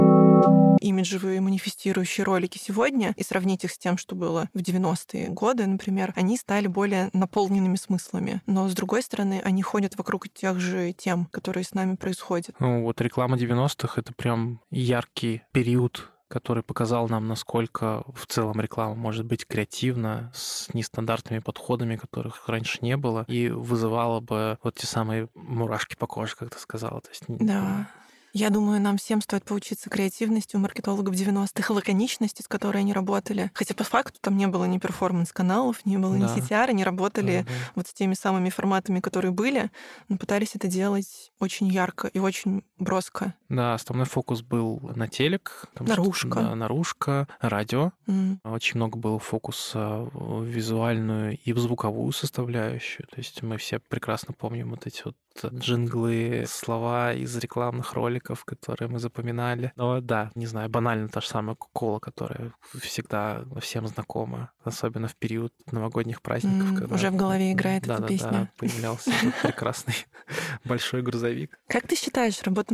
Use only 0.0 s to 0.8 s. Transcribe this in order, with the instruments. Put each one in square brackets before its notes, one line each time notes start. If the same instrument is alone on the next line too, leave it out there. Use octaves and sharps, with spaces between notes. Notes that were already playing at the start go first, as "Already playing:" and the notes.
Already playing: [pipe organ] E3 G3 C4 F#4 A4
E3 G3 C4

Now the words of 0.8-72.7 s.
имиджевые манифестирующие ролики сегодня и сравнить их с тем, что было в 90-е годы, например, они стали более наполненными смыслами. Но, с другой стороны, они ходят вокруг тех же тем, которые с нами происходят. Ну, вот реклама 90-х— это прям яркий период который показал нам, насколько в целом реклама может быть креативна, с нестандартными подходами, которых раньше не было, и вызывала бы вот те самые мурашки по коже, как ты сказала. То есть, да. Я думаю, нам всем стоит поучиться креативности у маркетологов 90-х, лаконичности, с которой они работали. Хотя по факту там не было ни performance-каналов, не было да. ни CTR, они работали да, да. вот с теми самыми форматами, которые были, но пытались это делать очень ярко и очень броско. Да, основной фокус был на телек. Наружка. Да, наружка, радио. Мм. Очень много было фокуса в визуальную и в звуковую составляющую. То есть мы все прекрасно помним вот эти вот джинглы, слова из рекламных роликов, которые мы запоминали. Но да, не знаю, банально та же самая кола, которая всегда всем знакома, особенно в период новогодних праздников. Mm, когда... Уже в голове играет да, эта да, песня. Да, появлялся прекрасный большой грузовик. Как ты считаешь, работа